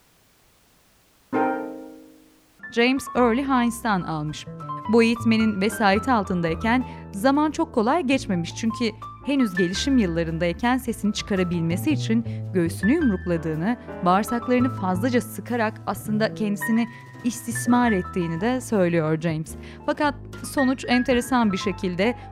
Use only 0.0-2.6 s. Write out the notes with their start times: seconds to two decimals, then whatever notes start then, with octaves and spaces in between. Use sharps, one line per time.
1.33 C4 D#4 A4 A#4 G5 A#5